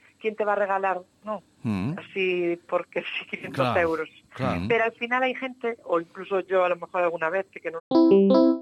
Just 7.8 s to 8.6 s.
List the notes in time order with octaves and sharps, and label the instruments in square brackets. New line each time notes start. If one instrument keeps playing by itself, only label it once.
[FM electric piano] C4 E4
G3
C4 E4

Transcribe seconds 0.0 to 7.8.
¿quién te va a regalar? No, Mm. así porque sí 500 Claro, euros. claro. Pero al final hay gente, o incluso yo a lo mejor alguna vez, que no